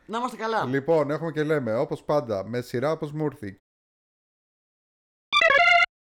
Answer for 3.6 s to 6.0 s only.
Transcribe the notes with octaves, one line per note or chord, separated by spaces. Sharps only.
D6
E5
C#5
F5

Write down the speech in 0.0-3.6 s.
Να είμαστε καλά. Λοιπόν, έχουμε και λέμε, όπως πάντα, με σειρά όπως μου ήρθε.